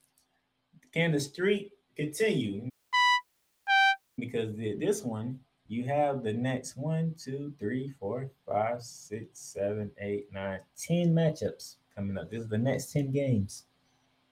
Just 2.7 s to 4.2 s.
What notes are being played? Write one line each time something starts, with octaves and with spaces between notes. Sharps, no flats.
B5
G5